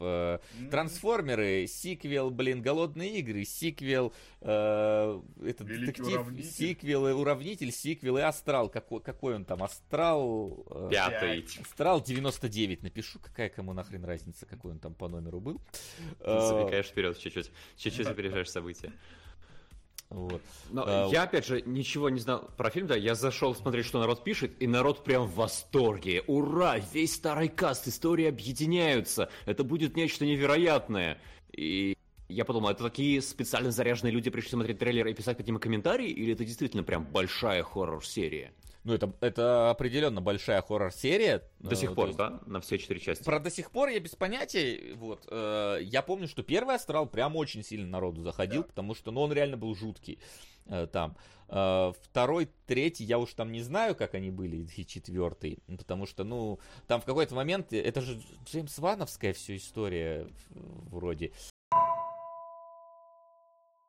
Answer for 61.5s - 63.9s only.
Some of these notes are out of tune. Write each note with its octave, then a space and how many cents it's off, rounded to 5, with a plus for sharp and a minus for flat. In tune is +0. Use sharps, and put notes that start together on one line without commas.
E5 +35 B5 +15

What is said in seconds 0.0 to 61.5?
Э, трансформеры, сиквел, блин, Голодные игры, сиквел, э, этот Великий детектив, уравнитель. сиквел, уравнитель, сиквел и Астрал. Какой, какой он там? Астрал... Э, Пятый. Астрал 99 напишу, какая кому нахрен разница, какой он там по номеру был. Ты забегаешь вперед чуть-чуть, чуть-чуть опережаешь события. Вот. Но а, я, опять же, ничего не знал про фильм, да, я зашел смотреть, что народ пишет, и народ прям в восторге. Ура, весь старый каст, истории объединяются, это будет нечто невероятное. И Я подумал, это такие специально заряженные люди пришли смотреть трейлер и писать какие-то комментарии, или это действительно прям большая хоррор-серия? Ну, это, это определенно большая хоррор-серия. До сих пор, есть... да? На все четыре части. Про до сих пор я без понятия. Вот. Э, я помню, что первый астрал прям очень сильно народу заходил, да. потому что ну, он реально был жуткий э, там. Э, второй, третий, я уж там не знаю, как они были, и четвертый. Потому что, ну, там в какой-то момент, это же Джеймс Вановская все история вроде.